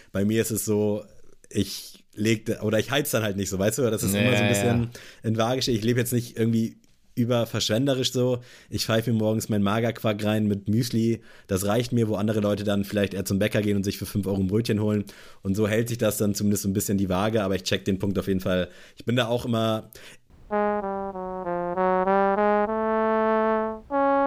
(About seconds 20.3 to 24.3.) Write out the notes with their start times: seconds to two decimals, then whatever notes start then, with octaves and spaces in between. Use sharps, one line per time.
20.51 G#3
20.82 G3
21.13 F#3
21.44 F3
21.75 F#3
22.06 G3
22.36 G#3
22.68 A3
23.92 C#4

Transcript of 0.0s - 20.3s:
Bei mir ist es so, ich leg oder ich heiz dann halt nicht so, weißt du, das ist nee, immer so ein bisschen ja. in Waage Ich lebe jetzt nicht irgendwie überverschwenderisch so. Ich pfeife mir morgens mein Magerquark rein mit Müsli. Das reicht mir, wo andere Leute dann vielleicht eher zum Bäcker gehen und sich für 5 Euro ein Brötchen holen. Und so hält sich das dann zumindest so ein bisschen die Waage. Aber ich check den Punkt auf jeden Fall. Ich bin da auch immer,